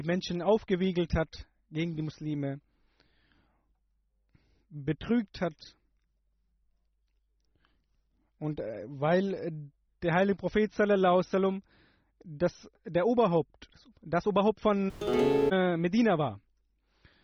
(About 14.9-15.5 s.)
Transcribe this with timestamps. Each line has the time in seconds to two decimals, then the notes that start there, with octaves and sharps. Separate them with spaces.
15.01 G#3
15.07 B2
15.13 A3
15.19 C#3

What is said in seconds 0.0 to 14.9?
Menschen aufgewiegelt hat gegen die Muslime, betrügt hat. Und äh, weil äh, der heilige Prophet sallallahu sallam, das der Oberhaupt, das Oberhaupt von